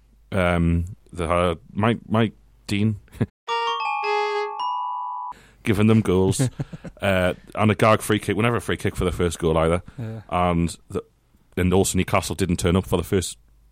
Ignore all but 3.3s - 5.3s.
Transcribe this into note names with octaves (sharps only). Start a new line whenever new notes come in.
A#4 D6
C#6
A5
G#5
G#4 A5
B5